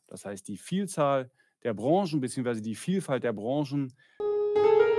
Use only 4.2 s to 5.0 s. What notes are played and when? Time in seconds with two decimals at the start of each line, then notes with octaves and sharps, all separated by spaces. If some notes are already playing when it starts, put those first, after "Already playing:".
Already playing: G#4
4.56 G#4
4.64 A4
4.79 A#4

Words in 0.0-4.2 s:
Das heißt, die Vielzahl der Branchen bzw. die Vielfalt der Branchen